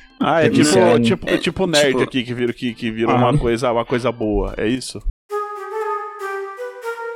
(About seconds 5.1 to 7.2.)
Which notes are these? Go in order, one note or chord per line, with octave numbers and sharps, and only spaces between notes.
G#4
G4
A4
G#4
G4
B4
A#4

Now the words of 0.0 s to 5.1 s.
Ah, é tipo, ser- tipo, é, tipo nerd tipo- aqui que vira, que, que vira Ah. uma, coisa, uma coisa boa, é isso?